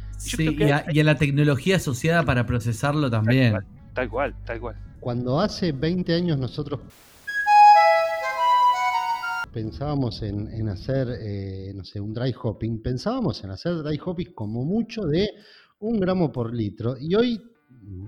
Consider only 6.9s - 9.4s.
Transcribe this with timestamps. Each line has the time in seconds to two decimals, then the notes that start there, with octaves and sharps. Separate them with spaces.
7.27 G#6
7.46 G#5
7.75 E5
8.21 C5
8.36 B5
8.72 F#5
8.93 A#5
9.22 F6